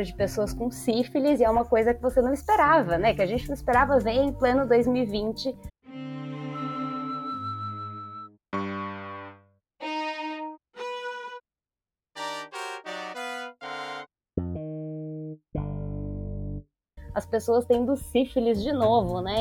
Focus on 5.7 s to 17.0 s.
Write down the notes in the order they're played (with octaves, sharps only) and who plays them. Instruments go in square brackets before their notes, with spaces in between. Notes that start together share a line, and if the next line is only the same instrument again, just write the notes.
[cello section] D3 C4
[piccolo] E6
[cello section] G#2
[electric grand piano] G2 G3 C#6
[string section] D#4
[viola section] B4
[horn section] D#3 D4 G4 D5 A#5
F#4 G4 A#4 C5 C#5
F#3 D#4 F#4 G4 D5
B3 B4 F5
D3 C4 A#4 F5 F#5 C6
[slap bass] F2
D#3
G1 D3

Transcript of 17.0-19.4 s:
as pessoas tendo sífilis de novo, né?